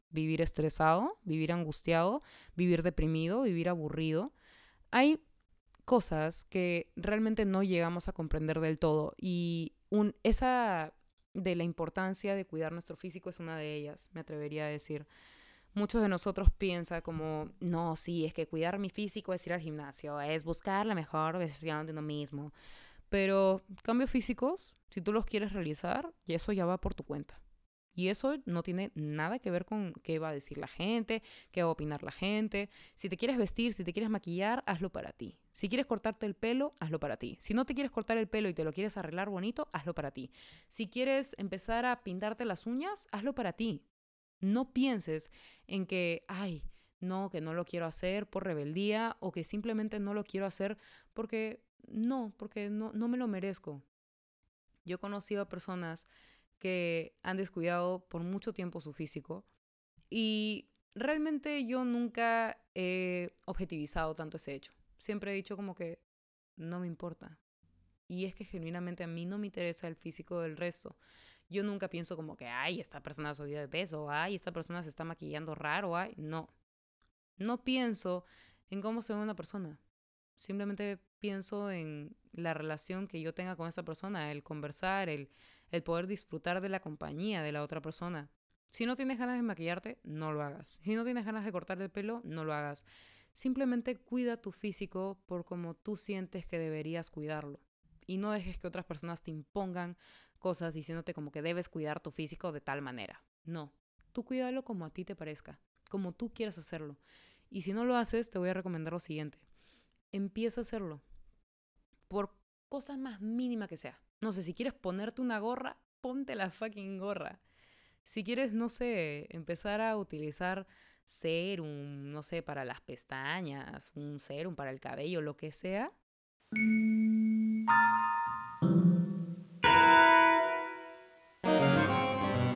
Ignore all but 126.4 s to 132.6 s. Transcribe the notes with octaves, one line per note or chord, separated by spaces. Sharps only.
A3 C#7
A#5 C6 D#6 F6 A6
E3 F3 G3
E4 F#4 A#4 B4
F#3 A#3 D#4
C#3 F#3 F5
G#2 C5 C#6
C4 C#6
G2 G3
B2